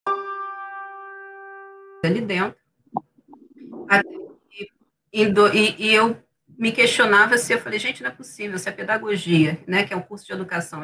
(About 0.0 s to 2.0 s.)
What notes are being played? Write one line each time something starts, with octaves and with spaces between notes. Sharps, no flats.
G4 D6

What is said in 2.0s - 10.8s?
ali dentro, e, e, e eu me questionava se eu falei, gente, não é possível, se a pedagogia, né, que é um curso de educação,